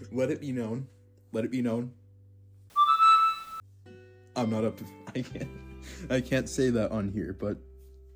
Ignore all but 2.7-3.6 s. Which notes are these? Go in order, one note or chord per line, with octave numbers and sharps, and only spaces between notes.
D6
E6
E6